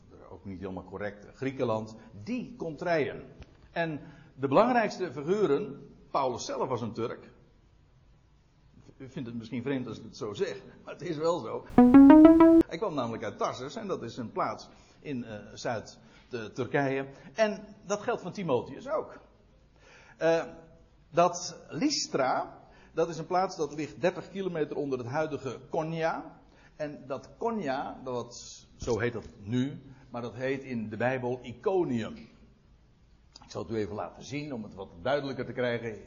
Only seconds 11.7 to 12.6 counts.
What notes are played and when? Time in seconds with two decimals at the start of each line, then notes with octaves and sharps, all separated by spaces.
11.78 B3
11.94 C#4
12.10 D#4
12.25 E4
12.40 E4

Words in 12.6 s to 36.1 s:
Hij kwam namelijk uit Tarsus en dat is een plaats in uh, Zuid-Turkije. En dat geldt van Timotheus ook. Uh, dat Lystra, Dat is een plaats dat ligt 30 kilometer onder het huidige Konya. En dat Konya, dat, zo heet dat nu, maar dat heet in de Bijbel Iconium. Ik zal het u even laten zien om het wat duidelijker te krijgen.